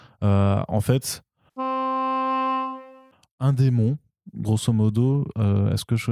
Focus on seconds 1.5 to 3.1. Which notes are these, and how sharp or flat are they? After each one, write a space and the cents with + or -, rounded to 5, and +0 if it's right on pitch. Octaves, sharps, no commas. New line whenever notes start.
C4 +5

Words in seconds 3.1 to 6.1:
un démon grosso modo, euh, est-ce que je...